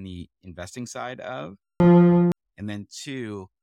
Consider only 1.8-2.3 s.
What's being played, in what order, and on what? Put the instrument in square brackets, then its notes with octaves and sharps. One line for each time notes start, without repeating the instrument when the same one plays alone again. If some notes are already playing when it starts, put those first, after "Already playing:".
Already playing: [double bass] F3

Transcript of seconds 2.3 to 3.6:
And then two,